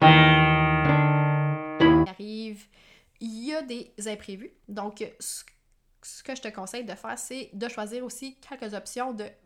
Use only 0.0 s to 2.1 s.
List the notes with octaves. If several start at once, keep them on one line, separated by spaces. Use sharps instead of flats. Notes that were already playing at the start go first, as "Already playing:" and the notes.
D#2 D#3 E3
D3 D4
D#2 E4 B5